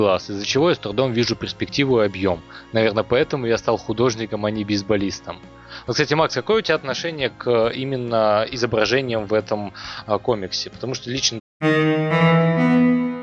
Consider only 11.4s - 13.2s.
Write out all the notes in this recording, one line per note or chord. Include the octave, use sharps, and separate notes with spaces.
D#3
E3
B3